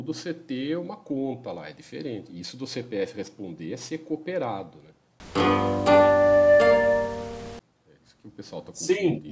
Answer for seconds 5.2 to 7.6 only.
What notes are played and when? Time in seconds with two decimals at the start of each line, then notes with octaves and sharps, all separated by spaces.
5.35 G2 F3 B3
5.86 G3 D4 D5
6.60 A#3 F5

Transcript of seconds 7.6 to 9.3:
É isso que o pessoal está confundindo. Sim,